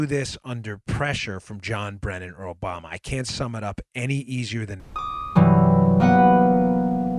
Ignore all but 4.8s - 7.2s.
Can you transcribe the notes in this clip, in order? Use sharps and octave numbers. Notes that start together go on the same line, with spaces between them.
D6 D#6
G2 C3 E3 F#3
A#3 B3 B4 F#5